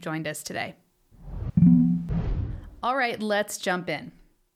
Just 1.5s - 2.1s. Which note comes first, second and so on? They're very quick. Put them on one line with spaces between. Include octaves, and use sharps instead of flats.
F#3 F3 B3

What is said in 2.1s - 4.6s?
All right, let's jump in.